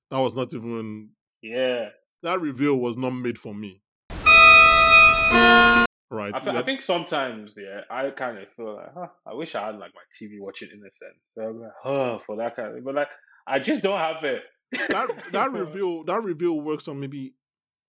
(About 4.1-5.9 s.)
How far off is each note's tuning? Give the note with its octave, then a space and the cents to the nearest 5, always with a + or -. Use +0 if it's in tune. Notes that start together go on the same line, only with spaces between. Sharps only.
E5 +0 D#6 +0
A#3 +0 F4 +35